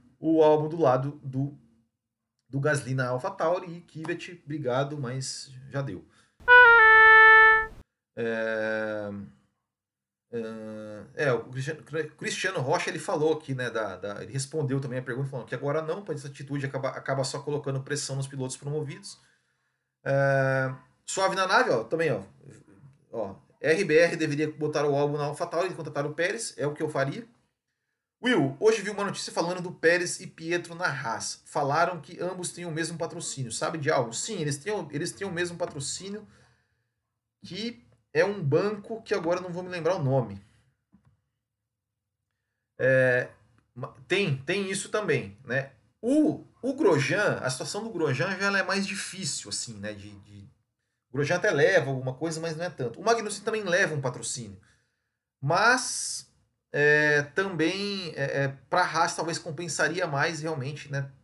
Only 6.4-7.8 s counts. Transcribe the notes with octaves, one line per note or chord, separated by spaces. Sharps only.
B4
A#4
A4